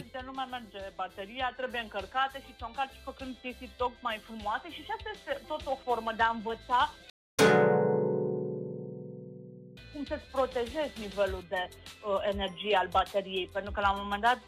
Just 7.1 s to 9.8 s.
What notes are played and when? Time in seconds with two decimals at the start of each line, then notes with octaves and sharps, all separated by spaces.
7.39 B2 D3 F3 F#3 G#3 F#4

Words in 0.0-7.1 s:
merge, nu mai merge bateria, trebuie încărcate și ți-o încarci făcând chestii tocmai frumoase și și asta este tot o formă de a învăța